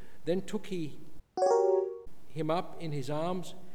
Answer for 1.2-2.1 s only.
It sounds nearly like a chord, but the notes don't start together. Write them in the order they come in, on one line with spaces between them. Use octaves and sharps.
F#4 C#5 G4 A#4